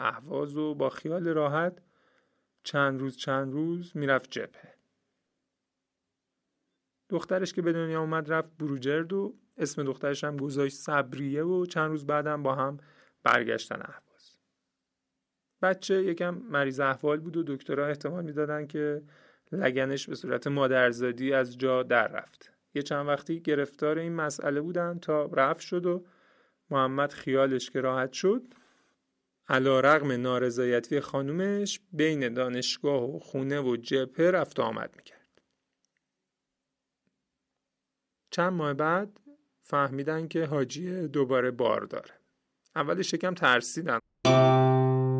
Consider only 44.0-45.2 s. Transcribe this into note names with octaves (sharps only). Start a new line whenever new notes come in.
C3 D6